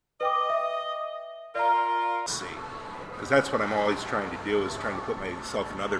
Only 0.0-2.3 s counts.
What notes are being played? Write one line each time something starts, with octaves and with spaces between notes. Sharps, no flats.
B4 D#5 G5 D6
E5
F4 A#4 D5 A#5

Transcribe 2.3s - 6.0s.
see? Because that's what I'm always trying to do is trying to put myself in other